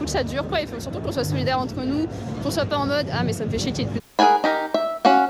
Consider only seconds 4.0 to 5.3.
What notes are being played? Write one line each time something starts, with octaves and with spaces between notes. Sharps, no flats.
G#4 A#4 F#5 G#5 B5
D#4 G4 A#4
E5
C#4 F#4 F5 F#5